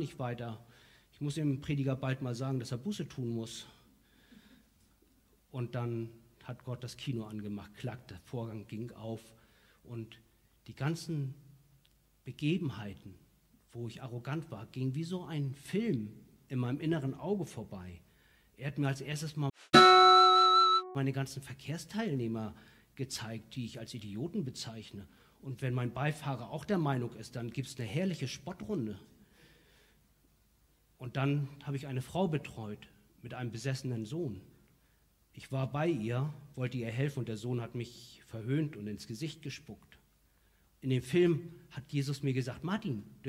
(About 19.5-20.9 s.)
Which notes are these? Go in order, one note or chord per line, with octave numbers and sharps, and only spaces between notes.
F#4 E6